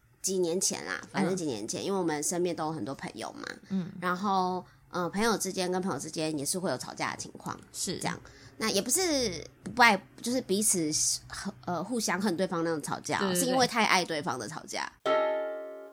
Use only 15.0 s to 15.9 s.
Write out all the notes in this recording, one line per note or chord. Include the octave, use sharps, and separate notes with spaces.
C#4 F4 G4 A4 D#5